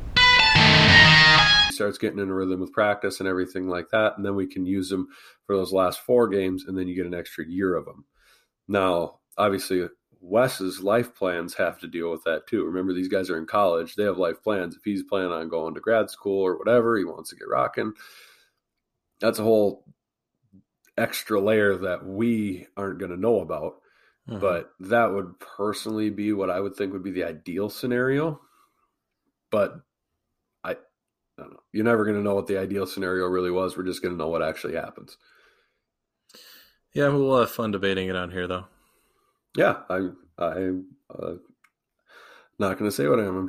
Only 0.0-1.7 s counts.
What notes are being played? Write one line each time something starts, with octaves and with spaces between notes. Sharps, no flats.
B4
A5
D#3 A3
F2 D#4
D#3
G#5